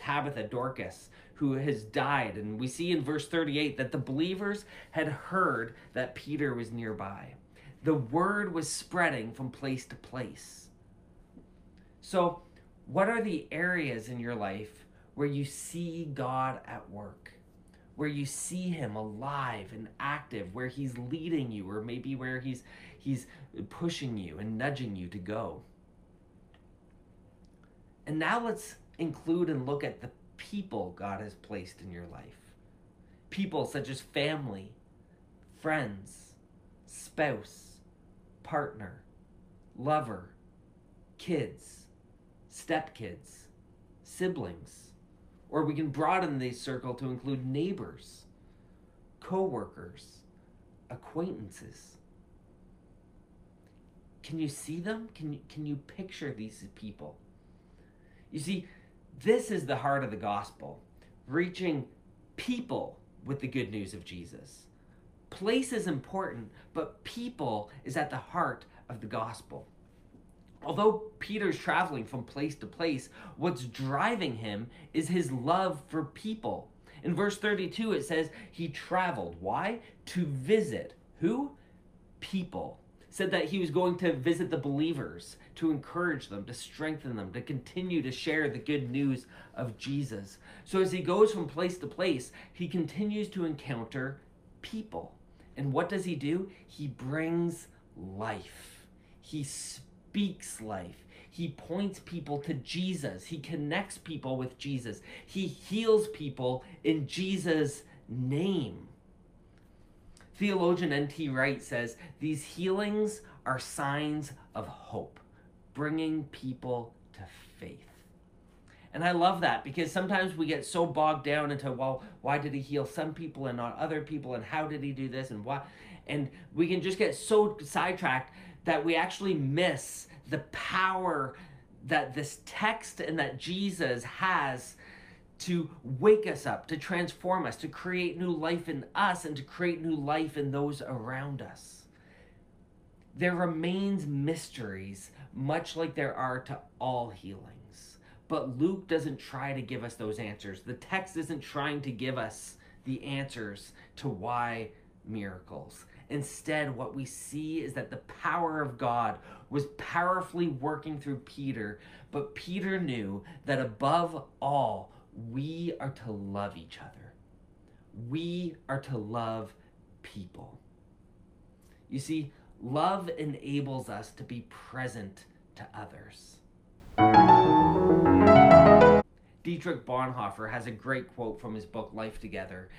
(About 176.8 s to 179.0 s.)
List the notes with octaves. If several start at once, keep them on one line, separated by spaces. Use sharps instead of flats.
A2 F#5
B1 G#5
F#3 A5
D#3
E2
F#3
E3
F#2
G#3
E5
C#3 F#5
E2 E5
G#3 D#5
B4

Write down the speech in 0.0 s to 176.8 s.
Tabitha Dorcas, who has died. And we see in verse 38 that the believers had heard that Peter was nearby. The word was spreading from place to place. So, what are the areas in your life where you see God at work? Where you see him alive and active, where he's leading you, or maybe where he's he's pushing you and nudging you to go. And now let's include and look at the people God has placed in your life. People such as family, friends, spouse, partner, lover, kids, stepkids, siblings. Or we can broaden the circle to include neighbors, co workers, acquaintances. Can you see them? Can you, can you picture these people? You see, this is the heart of the gospel reaching people with the good news of Jesus. Place is important, but people is at the heart of the gospel. Although Peter's traveling from place to place, what's driving him is his love for people. In verse 32, it says he traveled. Why? To visit who? People said that he was going to visit the believers to encourage them, to strengthen them, to continue to share the good news of Jesus. So as he goes from place to place, he continues to encounter people. And what does he do? He brings life. He speaks life. He points people to Jesus. He connects people with Jesus. He heals people in Jesus' name. Theologian N.T. Wright says these healings are signs of hope, bringing people to faith. And I love that because sometimes we get so bogged down into, well, why did he heal some people and not other people? And how did he do this? And why? And we can just get so sidetracked that we actually miss the power that this text and that Jesus has to wake us up, to transform us, to create new life in us, and to create new life in those around us. There remains mysteries, much like there are to all healings. But Luke doesn't try to give us those answers. The text isn't trying to give us the answers to why miracles. Instead, what we see is that the power of God was powerfully working through Peter, but Peter knew that above all, we are to love each other. We are to love people. You see, love enables us to be present to others.